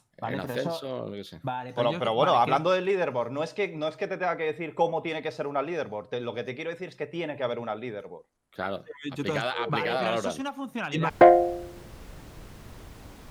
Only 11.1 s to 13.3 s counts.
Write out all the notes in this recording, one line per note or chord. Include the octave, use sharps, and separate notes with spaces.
F4 C5 D#5 F5 F#5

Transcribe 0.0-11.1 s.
Vale, en pero eso- ascenso, lo que sea. Vale, yo- pero bueno, vale, que- hablando del leaderboard, no es, que, no es que te tenga que decir cómo tiene que ser una leaderboard. te- lo que te quiero decir es que tiene que haber una leaderboard. Claro, yo aplicada, Vale, aplicada a pero eso es una funcionalidad.